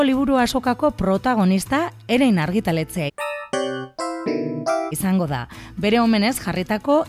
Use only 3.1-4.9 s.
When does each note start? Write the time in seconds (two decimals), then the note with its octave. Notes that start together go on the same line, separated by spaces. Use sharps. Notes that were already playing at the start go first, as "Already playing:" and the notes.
3.18 D5 A5 A#5 D#6 E6
3.53 C3 G4 C#5 D5 F#6 G6
3.99 E4 C5 E5 F5
4.26 B2 D3 D#3 E4
4.66 E4 G4 E5 F5 D6